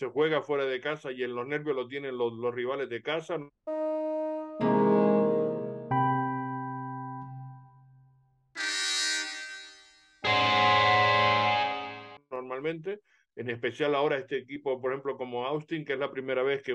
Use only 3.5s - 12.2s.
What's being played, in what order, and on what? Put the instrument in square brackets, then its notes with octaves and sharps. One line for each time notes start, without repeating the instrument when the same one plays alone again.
[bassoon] D#4
[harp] C3 E3 A#3 [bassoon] D#3 [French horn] G#3
[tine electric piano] C3 G5 B5
[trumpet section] D4 D#4 G4
[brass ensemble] C#4 D5 F#5 [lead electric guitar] G#4 C5